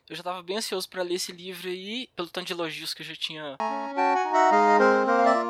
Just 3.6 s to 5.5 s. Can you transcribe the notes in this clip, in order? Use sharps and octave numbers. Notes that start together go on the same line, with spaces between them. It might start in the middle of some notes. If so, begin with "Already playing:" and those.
Already playing: A3 G#5 A#5
C#4
F#4 G5 A5
F#5 G#5
D#4
E5 F#5
G#3 D#5 F5
C4 A#4 C5
A#3 A#4 C5
F5
D5 E5
F4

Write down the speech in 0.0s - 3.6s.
Eu já tava bem ansioso para ler esse livro aí, pelo tanto de elogios que eu já tinha